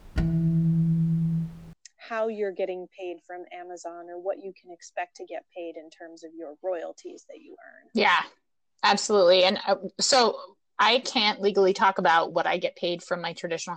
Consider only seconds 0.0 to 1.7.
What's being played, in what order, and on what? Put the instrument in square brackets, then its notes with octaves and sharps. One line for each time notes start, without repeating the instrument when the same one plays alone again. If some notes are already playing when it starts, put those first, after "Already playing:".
[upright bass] D#3 E3